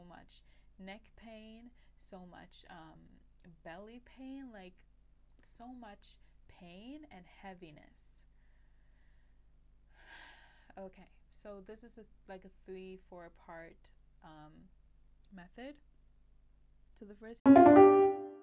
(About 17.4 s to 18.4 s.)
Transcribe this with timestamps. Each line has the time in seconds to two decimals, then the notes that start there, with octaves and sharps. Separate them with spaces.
17.46 C#4
17.56 F4
17.66 D4
17.76 G4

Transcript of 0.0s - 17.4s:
much neck pain, so much um, belly pain, like so much pain and heaviness. Okay, so this is a, like a three, four part um, method. So the first